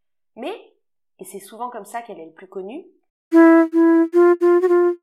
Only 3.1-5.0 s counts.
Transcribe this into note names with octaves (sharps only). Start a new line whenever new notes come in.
E4
E4
F4
F4
F#4
F4